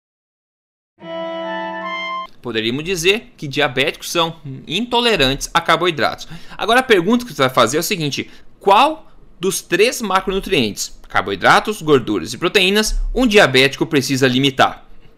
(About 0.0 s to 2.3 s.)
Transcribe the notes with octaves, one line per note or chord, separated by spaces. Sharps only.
F#3 E4
A5
C6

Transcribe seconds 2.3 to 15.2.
poderíamos dizer que diabéticos são intolerantes a carboidratos. Agora a pergunta que você vai fazer é o seguinte: qual dos três macronutrientes, carboidratos, gorduras e proteínas, um diabético precisa limitar.